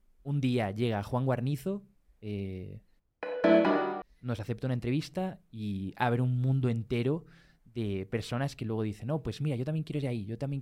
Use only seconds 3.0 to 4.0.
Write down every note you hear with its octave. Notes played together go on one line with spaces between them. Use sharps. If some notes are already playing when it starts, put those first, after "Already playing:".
B4
F#3 A3 B3 D4 E4
D#3 G3 D4 F#4 B5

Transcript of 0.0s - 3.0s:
un día llega Juan Guarnizo, eh,